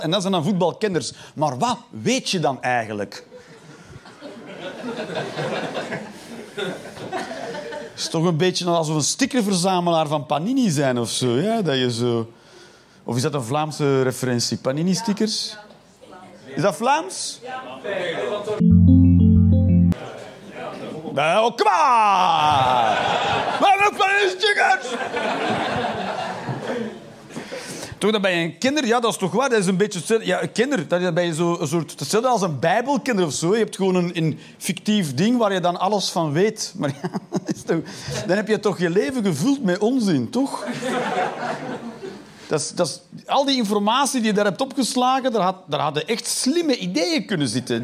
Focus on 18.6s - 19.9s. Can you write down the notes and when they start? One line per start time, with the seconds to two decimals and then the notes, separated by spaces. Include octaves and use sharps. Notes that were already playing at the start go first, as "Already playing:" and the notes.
Already playing: F3 A3
18.71 F#2
18.88 C4
19.04 F3
19.20 A3
19.36 F#2
19.52 C4
19.69 F3